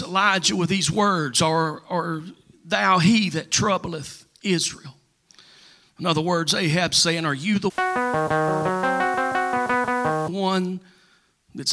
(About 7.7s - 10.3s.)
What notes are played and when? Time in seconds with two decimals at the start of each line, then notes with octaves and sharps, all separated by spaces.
7.78 F#4
7.96 B3
8.14 D#3
8.30 D#3
8.48 F#3
8.65 F#3
8.83 C4
9.00 F#4
9.17 C4
9.35 F#4
9.53 B3
9.69 B3
9.88 B3
10.05 D#3